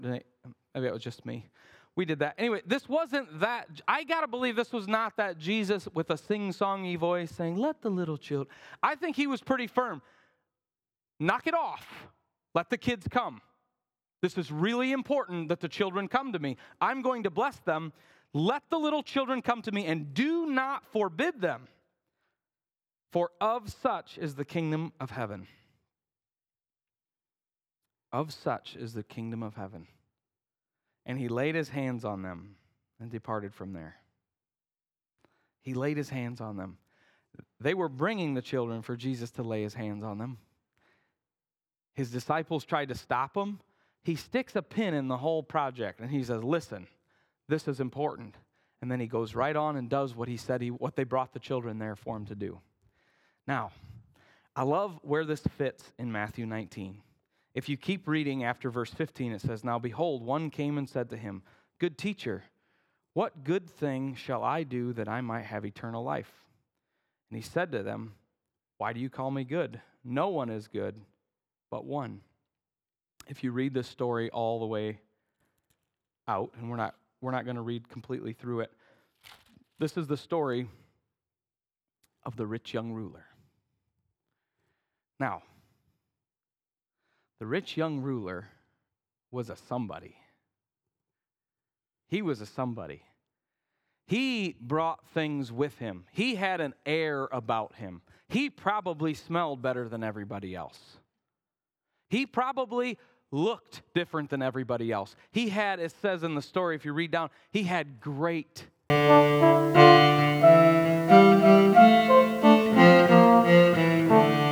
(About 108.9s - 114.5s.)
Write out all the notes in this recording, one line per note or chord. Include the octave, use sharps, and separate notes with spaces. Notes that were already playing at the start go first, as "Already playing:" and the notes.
Already playing: D3
D4
E4
D3 F4
E3 E5
G3 F5
G3 E5
A3 F5
C5
A3 D4
F3 C4
F3 A#3
F3
E3
D3 A3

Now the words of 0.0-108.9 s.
Maybe it was just me. We did that anyway. This wasn't that. I gotta believe this was not that Jesus with a sing-songy voice saying, "Let the little children." I think he was pretty firm. Knock it off. Let the kids come. This is really important that the children come to me. I'm going to bless them. Let the little children come to me and do not forbid them, for of such is the kingdom of heaven. Of such is the kingdom of heaven. And he laid his hands on them and departed from there. He laid his hands on them. They were bringing the children for Jesus to lay his hands on them. His disciples tried to stop him he sticks a pin in the whole project and he says, Listen, this is important. And then he goes right on and does what he said he, what they brought the children there for him to do. Now, I love where this fits in Matthew 19. If you keep reading after verse 15, it says, Now behold, one came and said to him, Good teacher, what good thing shall I do that I might have eternal life? And he said to them, Why do you call me good? No one is good but one. If you read this story all the way out, and we're not, we're not going to read completely through it, this is the story of the rich young ruler. Now, the rich young ruler was a somebody. He was a somebody. He brought things with him. He had an air about him. He probably smelled better than everybody else. He probably looked different than everybody else. He had, it says in the story, if you read down, he had great